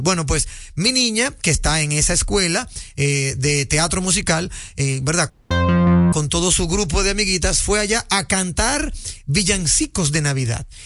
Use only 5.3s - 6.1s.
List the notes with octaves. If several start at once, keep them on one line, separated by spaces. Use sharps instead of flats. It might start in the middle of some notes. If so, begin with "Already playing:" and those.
F2 C5
F3
F2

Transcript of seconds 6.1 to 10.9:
Con todo su grupo de amiguitas, fue allá a cantar villancicos de Navidad.